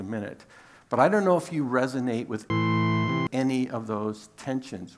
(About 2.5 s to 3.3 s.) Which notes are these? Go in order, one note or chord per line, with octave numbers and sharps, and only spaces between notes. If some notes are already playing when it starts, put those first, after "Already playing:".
Already playing: A2 E3 C6
C3 E3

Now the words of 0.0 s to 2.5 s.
a minute. But I don't know if you resonate with